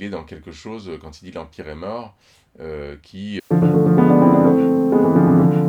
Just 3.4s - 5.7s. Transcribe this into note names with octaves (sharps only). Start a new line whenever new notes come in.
D3 F3
D3 F3
F3 A3
D3 F3
G#3 B3
B3 D4
C4 E4
B3 D4
A3 C4
G#3 B3
E3 G#3
D3 F3
C3 E3
D3 F3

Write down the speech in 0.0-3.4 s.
est dans quelque chose, quand il dit l'Empire est mort, euh, qui